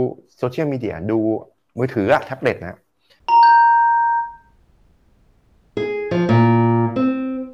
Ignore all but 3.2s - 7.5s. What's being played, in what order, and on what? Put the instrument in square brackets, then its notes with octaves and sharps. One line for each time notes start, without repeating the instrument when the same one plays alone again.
[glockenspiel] A#5
G6
[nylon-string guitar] G#4
F3
A#2
C4